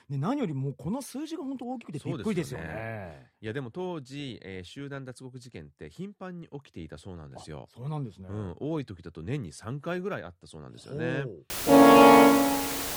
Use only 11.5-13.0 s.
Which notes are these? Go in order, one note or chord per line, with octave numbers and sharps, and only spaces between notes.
E2 D3 A#3 C#4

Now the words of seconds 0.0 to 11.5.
で何よりもうこの数字が本当大きくてびっくりですよそうですよね。いやでも当時、えー集団脱獄事件って頻繁に起きていたそうなんですよ。あ。そうなんですね、うん、多い時だと年に3回ぐらいあったそうなんですよね。